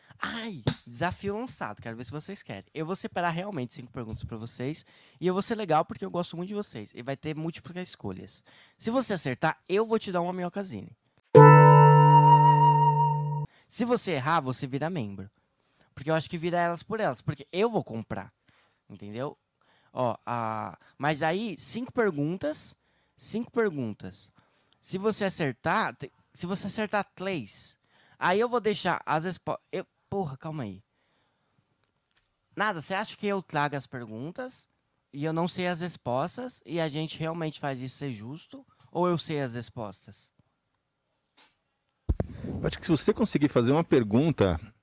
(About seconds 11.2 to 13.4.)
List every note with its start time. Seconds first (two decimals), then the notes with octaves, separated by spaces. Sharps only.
11.35 D3 A4 B4 A#5